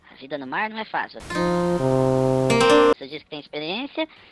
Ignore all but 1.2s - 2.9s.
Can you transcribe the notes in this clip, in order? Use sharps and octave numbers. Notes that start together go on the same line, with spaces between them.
F3 D#4 F4
C3
A#3
C4
D4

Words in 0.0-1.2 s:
A vida no mar não é fácil.